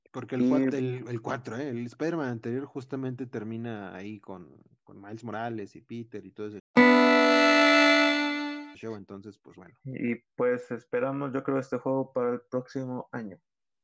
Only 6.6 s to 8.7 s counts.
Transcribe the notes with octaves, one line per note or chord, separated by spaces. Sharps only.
B3 D4 E5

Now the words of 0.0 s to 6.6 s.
porque el Y 4, el, el 4, ¿eh? El Spider-Man anterior justamente termina ahí con, con Miles Morales y Peter y todo ese